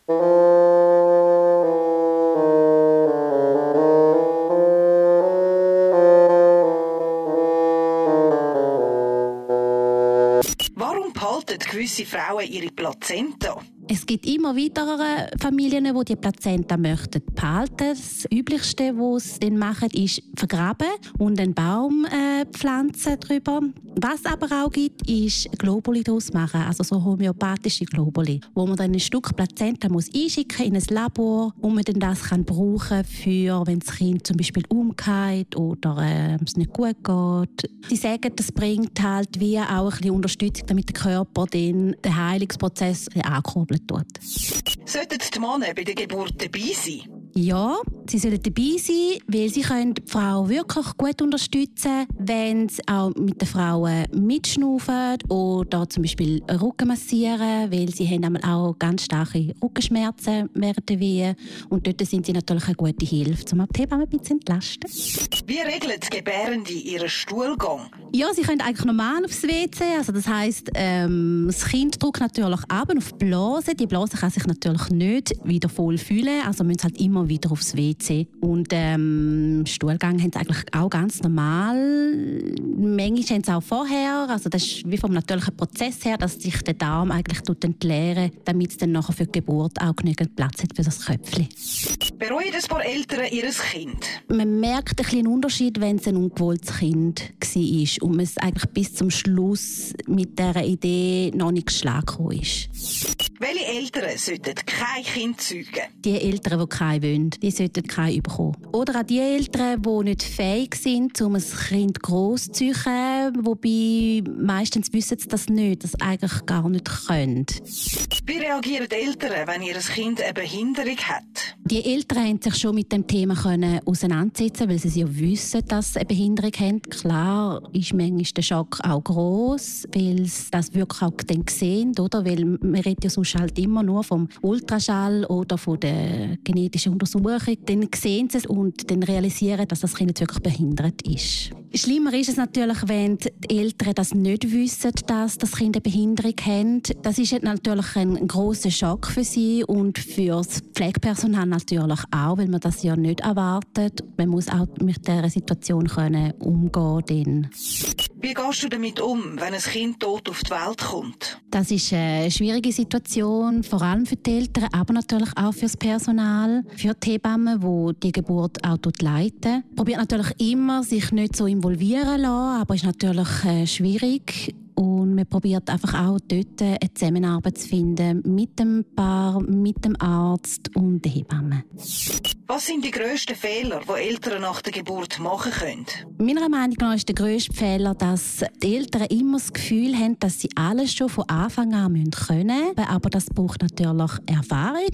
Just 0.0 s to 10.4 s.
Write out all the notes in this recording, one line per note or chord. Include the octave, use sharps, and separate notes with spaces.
E3
F3
E3
D#3
D3
C#3
D3
D3
D#3
E3
F3
F#3
F3
F3
E3
E3
D#3
E3
D#3
D3
C#3
B2
B2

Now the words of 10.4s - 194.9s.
Warum behalten gewisse Frauen ihre Plazenta? Es gibt immer wieder Familien, die die Plazenta möchten behalten. Das Üblichste, was sie dann machen, ist vergraben und einen Baum äh, pflanzen drüber. Was aber auch gibt, ist Globuli daraus machen, also so homöopathische Globuli, wo man dann ein Stück Plazenta muss einschicken in ein Labor, wo man dann das kann brauchen für, wenn das Kind zum Beispiel umgeht oder äh, es nicht gut geht. Sie sagen, das bringt halt wie auch ein bisschen Unterstützung, damit der Körper den, den Heilungsprozess ankurbeln tuhat. sa ütled, et Maanepidi teeb uut biisi? jaa Sie sollen dabei sein, weil sie können die Frau wirklich gut unterstützen, wenn sie auch mit den Frauen mitschnaufen oder zum Beispiel Rücken massieren, weil sie haben auch ganz starke Rückenschmerzen während der Wehen und dort sind sie natürlich eine gute Hilfe, um die Hebamme ein bisschen zu entlasten. Wie regeln die Gebärende ihren Stuhlgang? Ja, sie können eigentlich normal aufs WC, also das heisst, ähm, das Kind drückt natürlich ab auf die Blase. Die Blase kann sich natürlich nicht wieder voll fühlen, also müssen halt immer wieder aufs WC. Und ähm, Stuhlgang haben sie eigentlich auch ganz normal. Manchmal haben sie auch vorher, also das ist wie vom natürlichen Prozess her, dass sich der Darm eigentlich entleeren damit es dann nachher für die Geburt auch genügend Platz hat für das Köpfchen. Bereuen ein paar Eltern ihr Kind? Man merkt ein bisschen Unterschied, wenn es ein ungewolltes Kind war und man es eigentlich bis zum Schluss mit dieser Idee noch nicht geschlagen ist. Welche Eltern sollten kein Kind zeugen? Die Eltern, die keinen wollen, die sollten keinen bekommen. Oder auch die Eltern, die nicht fähig sind, um ein Kind gross zu ziehen, wobei meistens wissen sie das nicht, das eigentlich gar nicht können. Wie reagieren die Eltern, wenn ihr Kind eine Behinderung hat? Die Eltern haben sich schon mit dem Thema können auseinandersetzen, weil sie ja wissen, dass sie eine Behinderung haben. Klar ist manchmal der Schock auch gross, weil sie das wirklich auch dann sehen, oder? Weil man redet ja sonst halt immer nur vom Ultraschall oder von der genetischen Untersuchung. Dann sehen sie es und dann realisieren, dass das Kind jetzt wirklich behindert ist. Schlimmer ist es natürlich, wenn die Eltern das nicht wissen, dass das Kind eine Behinderung hat. Das ist natürlich ein, großer Schock für sie und für das Pflegepersonal natürlich auch, weil man das ja nicht erwartet. Man muss auch mit dieser Situation können umgehen. Wie gehst du damit um, wenn ein Kind tot auf die Welt kommt? Das ist eine schwierige Situation, vor allem für die Eltern, aber natürlich auch für das Personal, für die Hebammen, die die Geburt auch leiten. Probiert natürlich immer, sich nicht so involvieren lassen, aber ist natürlich äh, schwierig. Und man probiert einfach auch dort eine Zusammenarbeit zu finden mit dem Paar, mit dem Arzt und der Hebamme. Was sind die grössten Fehler, die Eltern nach der Geburt machen können? Meiner Meinung nach ist der grösste Fehler, dass die Eltern immer das Gefühl haben, dass sie alles schon von Anfang an können müssen. Aber das braucht natürlich Erfahrung.